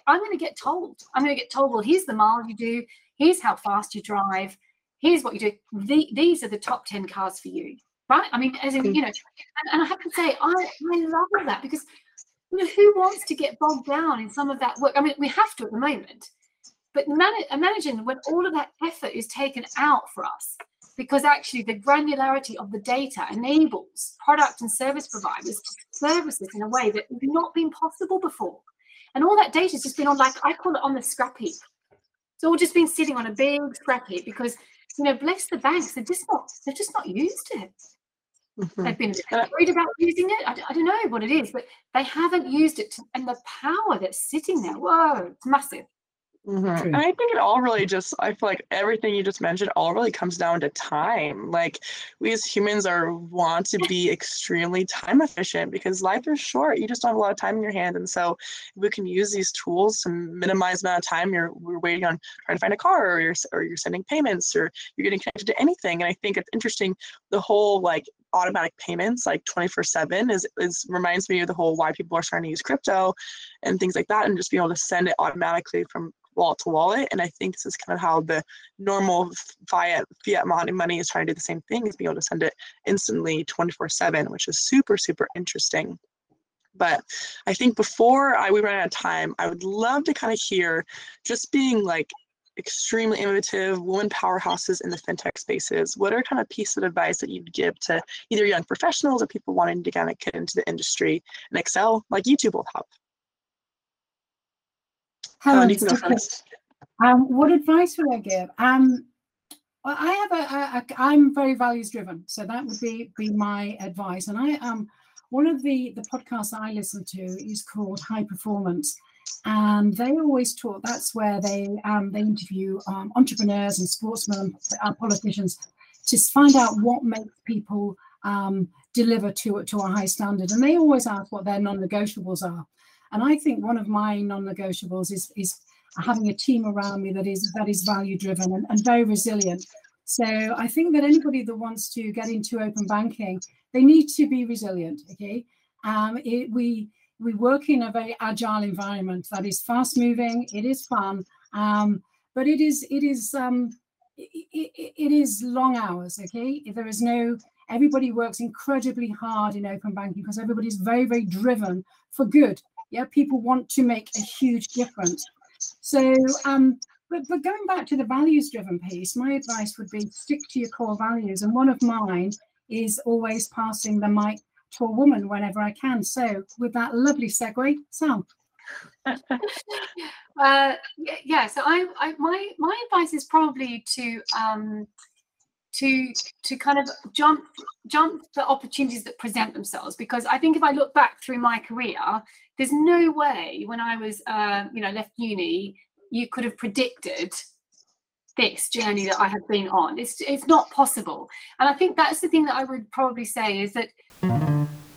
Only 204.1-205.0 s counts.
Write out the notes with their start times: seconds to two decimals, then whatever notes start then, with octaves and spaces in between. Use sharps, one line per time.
204.23 F#3
204.29 A#2
204.35 D3
204.41 D#3
204.47 D3